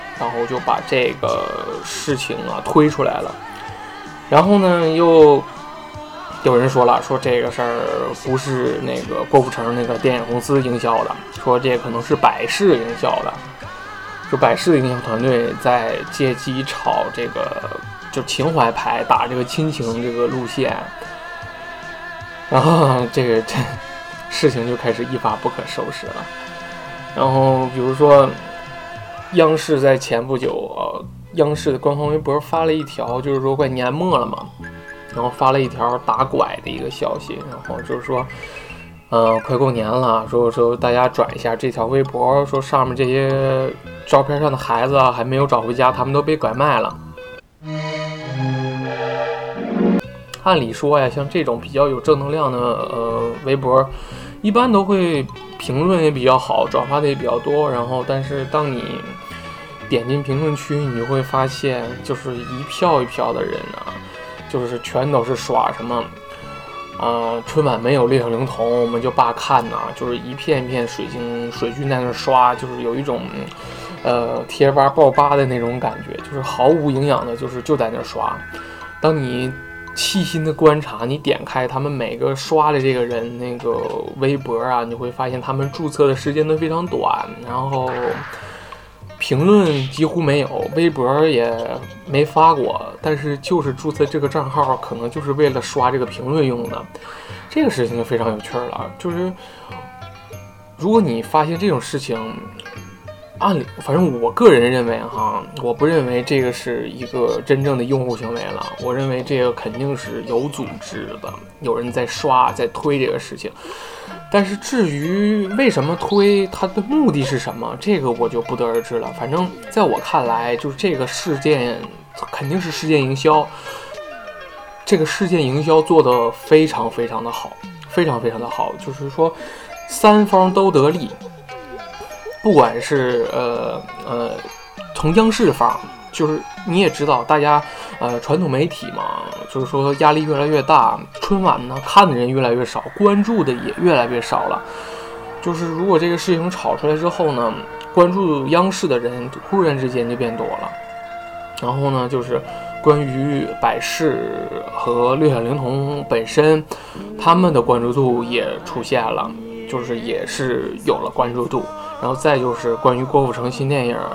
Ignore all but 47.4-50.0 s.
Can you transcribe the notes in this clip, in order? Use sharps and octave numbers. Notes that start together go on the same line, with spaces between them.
D#3 D#5 B5 C#7
C3 G#5
A#4 D5 E5 G5 G#5
F#3 G#3 A#3 C#4 F4